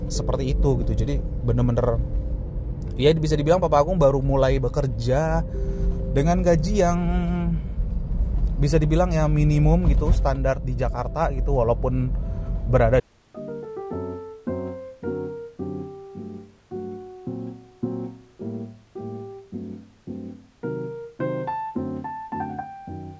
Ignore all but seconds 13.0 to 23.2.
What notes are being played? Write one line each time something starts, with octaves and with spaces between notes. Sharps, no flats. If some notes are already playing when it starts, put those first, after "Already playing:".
D3 G3 A#3 D#5
A#4
A4
G4
F#2 F#3 C4 A4
F#2 F#3 C4 C5
F#2 D3 F#3 C4 A#4
F#2 D3 F#3 C4 G4
G2 F#3 A3
G2 F#3 A3 F#4
A#2 F#3 C4
A#2 F#3 C4
A2 G3 A#3
A2 G3 A#3 G4
G2 F#3 A3 C4
G2 F#3 A3 C4
C3 D#3 F#3 A#4
C3 D#3 F#3 C5
A5
F#2 D3 F#3 A3 C4
A5
F#2 D3 F#3 A3 C4 A5
G5
F#5
G5
F#2 D#3 F#3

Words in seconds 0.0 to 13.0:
seperti itu gitu. Jadi bener-bener ya bisa dibilang Papa Agung baru mulai bekerja dengan gaji yang bisa dibilang ya minimum gitu standar di Jakarta gitu walaupun berada